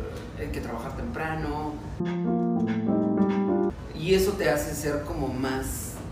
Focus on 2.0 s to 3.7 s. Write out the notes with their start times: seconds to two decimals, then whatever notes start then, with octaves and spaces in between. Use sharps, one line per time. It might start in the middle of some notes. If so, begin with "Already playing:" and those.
Already playing: F3
2.24 A#3 F4
2.56 A2
2.86 G3 C4 D#4
3.17 G3
3.48 D4 F4